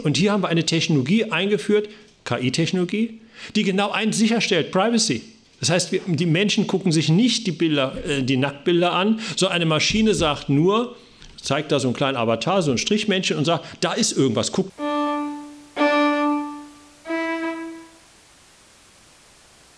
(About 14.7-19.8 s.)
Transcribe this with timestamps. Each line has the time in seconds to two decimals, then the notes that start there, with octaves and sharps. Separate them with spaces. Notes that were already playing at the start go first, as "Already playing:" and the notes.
14.80 D4
15.77 D4
17.07 E4